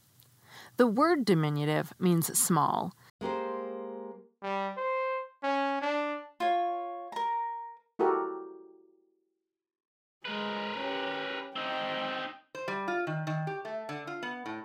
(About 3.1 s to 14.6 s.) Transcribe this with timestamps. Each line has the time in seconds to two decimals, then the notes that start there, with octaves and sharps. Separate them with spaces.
3.21 G#3 A#3 G4 C5
4.42 G3
4.77 C5
5.43 C#4
5.81 D4
6.40 F4 C#5
7.12 A#4 A#5
7.99 E4 F#4 G4 A4 A#4
10.25 G#3 A#4 B4
10.78 C#4 G4
11.56 C4 D#4 G5
12.55 C5
12.68 G3
12.88 F4
13.07 D#3
13.27 D#3
13.47 G4
13.65 A3
13.89 D3
14.07 F4
14.23 B3
14.46 A2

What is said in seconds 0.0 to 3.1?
The word diminutive means small,